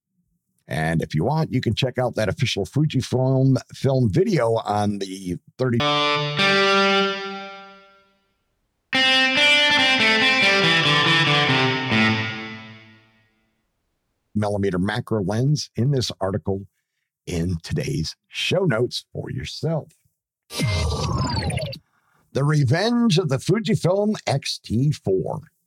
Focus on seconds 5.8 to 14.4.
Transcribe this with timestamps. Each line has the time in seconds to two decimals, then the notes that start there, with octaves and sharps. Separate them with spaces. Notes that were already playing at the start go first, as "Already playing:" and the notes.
Already playing: D3
6.39 G3
8.95 C4
9.37 D4
9.71 D4
9.79 C4
10.00 A3
10.22 C4
10.42 G3
10.63 E3
10.85 D3
11.06 E3
11.27 D3
11.49 C3
11.92 A2